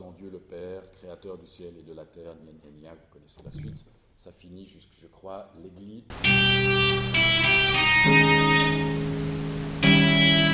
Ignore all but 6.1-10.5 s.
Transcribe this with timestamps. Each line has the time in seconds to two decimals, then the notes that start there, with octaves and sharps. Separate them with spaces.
6.25 E2 B2 G3 G4
7.15 E4
7.44 G4
7.75 D#4
8.05 D#3 G#3 C#4 G#4
9.83 D#3 G3 C#4 E4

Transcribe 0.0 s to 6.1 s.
en Dieu le Père, créateur du ciel et de la terre. Gna, vous connaissez la suite. Ça finit jusque je crois l'église,